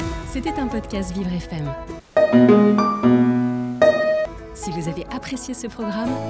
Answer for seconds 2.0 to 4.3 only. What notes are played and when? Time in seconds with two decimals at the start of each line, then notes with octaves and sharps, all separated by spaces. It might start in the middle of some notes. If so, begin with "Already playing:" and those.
2.17 D#5
2.32 B2
2.48 G#3
2.78 D6
3.03 B2
3.82 D#5